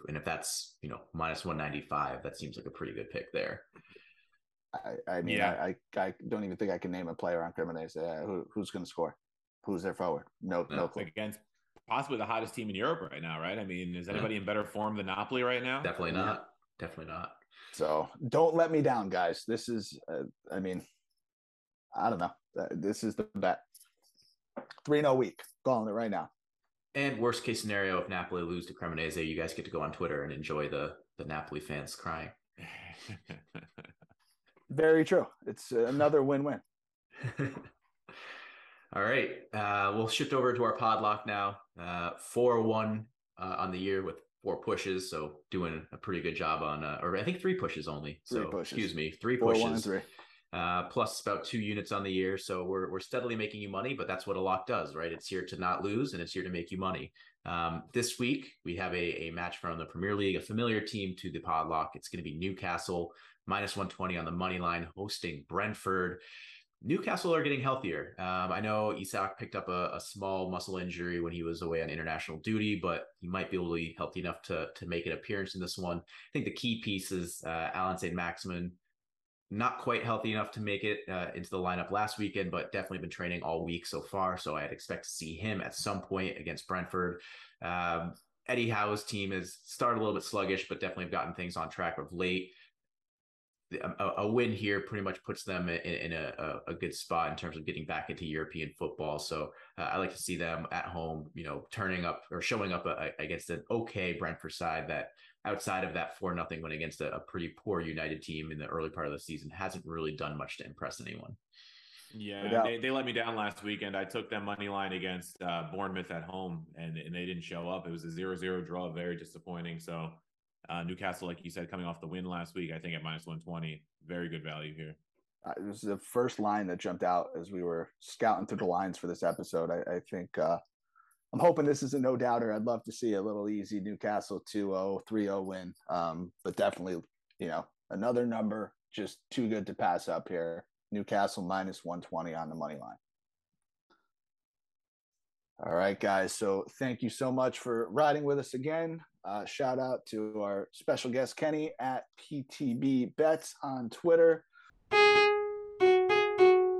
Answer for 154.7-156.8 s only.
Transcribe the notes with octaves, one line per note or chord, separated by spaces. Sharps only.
G#4
F#4
G#4
F#4